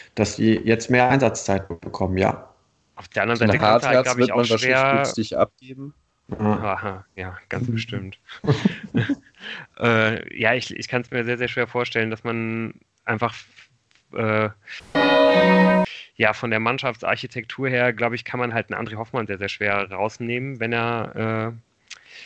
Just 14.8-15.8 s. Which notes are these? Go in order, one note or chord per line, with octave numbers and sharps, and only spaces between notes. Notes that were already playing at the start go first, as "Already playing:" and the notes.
B3 C#4 D#5
F#3 D#4